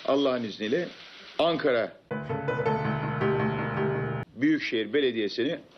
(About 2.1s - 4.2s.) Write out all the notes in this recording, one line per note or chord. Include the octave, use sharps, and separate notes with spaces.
D2 B4
C#3 A4
E1 B4
B4
D2 A4
D2
E1
D2 G4
D2
E1
D2 G4
E1